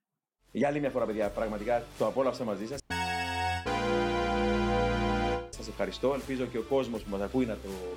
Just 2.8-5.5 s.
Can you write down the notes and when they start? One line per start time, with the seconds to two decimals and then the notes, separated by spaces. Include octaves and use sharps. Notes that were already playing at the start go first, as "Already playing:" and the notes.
2.90 F2 F#5 A#5 G#6 C#7 E7
3.65 A#1 G#3 F4 B4 G5